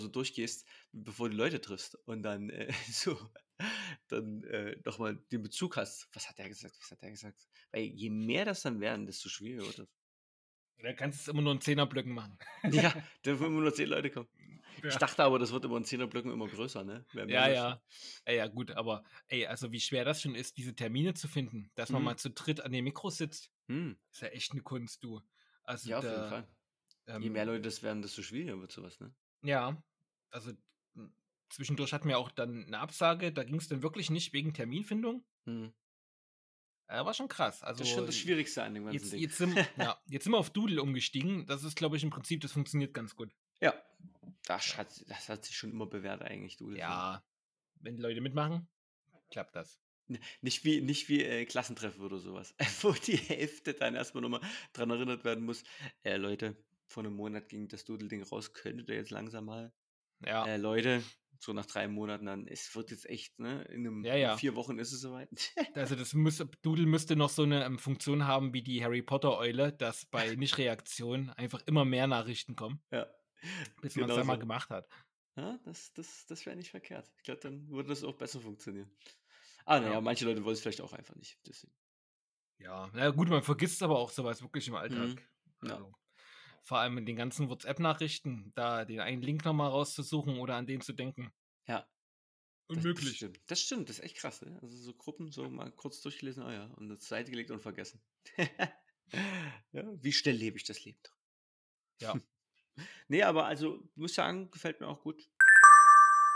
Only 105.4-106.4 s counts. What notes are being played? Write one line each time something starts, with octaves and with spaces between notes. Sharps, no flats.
G6
A6
G6
D6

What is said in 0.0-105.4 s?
so durchgehst, bevor du Leute triffst und dann, äh, so dann, äh, noch mal den Bezug hast. Was hat der gesagt? Was hat der gesagt? Weil je mehr das dann werden, desto schwieriger wird das. Da kannst du's immer nur in Zehnerblöcken machen. Ja, dürfen immer nur 10 Leute kommen. Ich Ja. dachte aber, das wird immer in Zehnerblöcken immer größer, ne? Ja, ja. Ja, ja, gut, aber ey, also, wie schwer das schon ist, diese Termine zu finden, dass man Mhm. mal zu dritt an dem Mikro sitzt, Mhm. ist ja echt 'ne Kunst, du. Also, Ja, auf jeden da, Fall. Je mehr ähm Leute das werden, desto schwieriger wird so was, ne? Ja, also, hm, zwischendurch hatten wir auch dann 'ne Absage, da ging's dann wirklich nicht wegen Terminfindung. Mhm. Äh, war schon krass. Das ist Also, schon das Schwierigste an dem ganzen jetzt Ding. jetzt sind ja, jetzt sind wir auf Doodle umgestiegen. Das ist, glaube ich, im Prinzip das funktioniert ganz gut. Ja, das hat das hat sich schon immer bewährt eigentlich, Doodle. Ja, wenn die Leute mitmachen, klappt das. Nicht wie nicht wie, äh, Klassentreffen oder so was, wo die Hälfte dann erst mal noch mal dran erinnert werden muss: „Äh, Leute, vor 'nem Monat ging das Doodle-Ding raus. Könntet ihr jetzt langsam mal?“ Ja. Äh, Leute, so nach 3 Monaten dann: „Es wird jetzt echt, ne, in 'nem Ja, ja. 4 Wochen ist es so weit.“ Also, das müsste Doodle müsste noch so 'ne, ähm, Funktion haben wie die Harry-Potter-Eule, dass bei Nichtreaktion einfach immer mehr Nachrichten kommen. Ja, Bis man's genau dann mal so. gemacht hat. Ja, das das das wäre nicht verkehrt. Ich glaube, dann würde das auch besser funktionieren. Ah, na ja, manche Leute wollen's vielleicht auch einfach nicht, deswegen. Ja, na gut, man vergisst aber auch so was wirklich im Mhm. Alltag. Ja. Also, vor allem in den ganzen WhatsApp-Nachrichten, da den einen Link noch mal rauszusuchen oder an den zu denken. Ja. Das das Unmöglich. stimmt. Das stimmt, das ist echt krass, ne? Also, so Gruppen so mal kurz durchgelesen, ah ja, und zur Seite gelegt und vergessen. Ja, wie schnell lebe ich das Leben. Ja. Ne, aber also, muss sagen, gefällt mir auch gut.